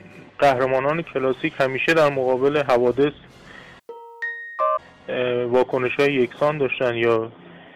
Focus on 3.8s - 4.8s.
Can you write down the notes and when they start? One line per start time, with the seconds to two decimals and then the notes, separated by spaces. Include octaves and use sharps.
3.89 A#4
4.22 A#6
4.59 C#5 D#5 C6 D6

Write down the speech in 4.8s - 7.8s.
واکنش های یکسان داشتن یا